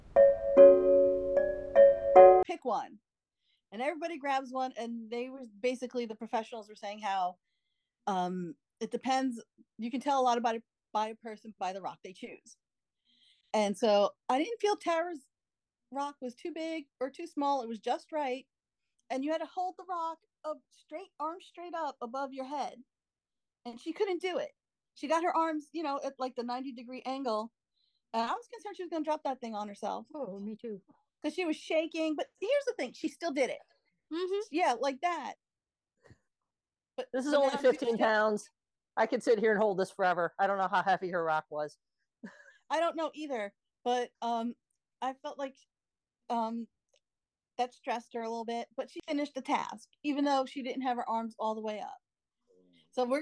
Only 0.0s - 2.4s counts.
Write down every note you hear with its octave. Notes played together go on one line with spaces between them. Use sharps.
C#5 E5
C#4 F#4 A4 C#5
D5
C#5 E5
F#4 A4 C#5 D5 F#5